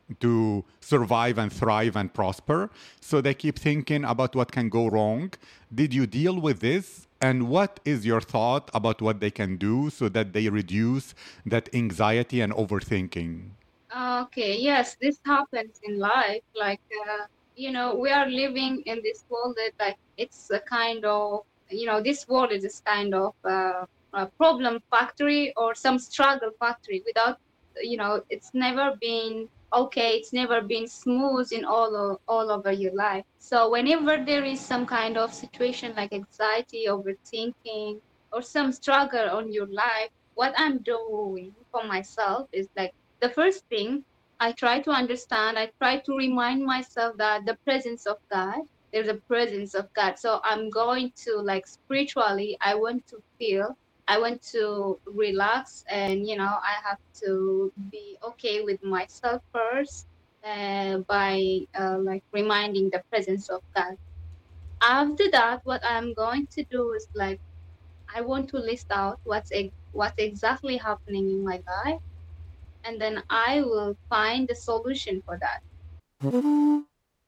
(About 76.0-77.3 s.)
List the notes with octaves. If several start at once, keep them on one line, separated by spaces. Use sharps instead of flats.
C#3
B3
D4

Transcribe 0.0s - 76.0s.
to survive and thrive and prosper. So they keep thinking about what can go wrong. Did you deal with this? And what is your thought about what they can do so that they reduce that anxiety and overthinking? Okay, yes, this happens in life. Like, uh, you know we are living in this world that like it's a kind of you know this world is this kind of uh, a problem factory or some struggle factory without you know it's never been okay it's never been smooth in all of, all over your life. So whenever there is some kind of situation like anxiety overthinking or some struggle on your life what i'm doing for myself is like the first thing I try to understand, I try to remind myself that the presence of God, there's a presence of God. So I'm going to like spiritually, I want to feel, I want to relax and you know, I have to be okay with myself first uh, by uh, like reminding the presence of God. After that, what I'm going to do is like I want to list out what's what's exactly happening in my life and then I will find the solution for that.